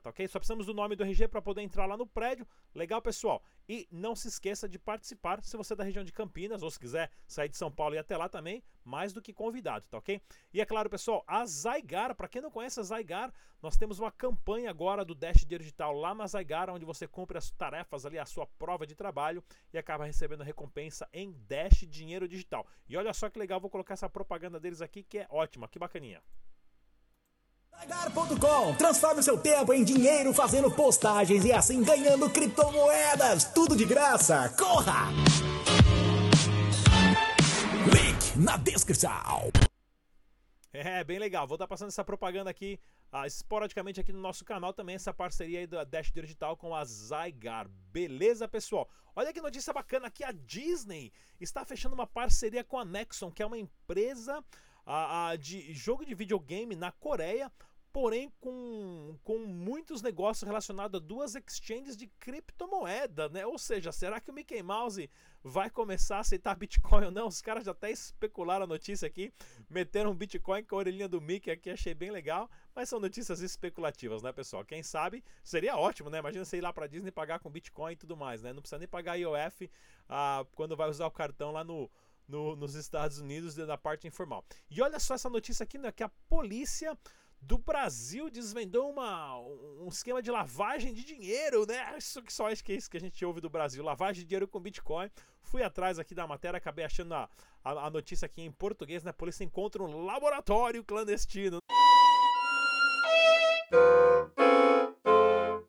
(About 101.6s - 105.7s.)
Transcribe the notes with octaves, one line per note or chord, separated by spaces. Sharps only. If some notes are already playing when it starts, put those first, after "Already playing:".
B5
F6
E5
D#2 F3 B4
C4 C#4 F4 G#4 A4 B4
F2 G#3 C4 F4 A4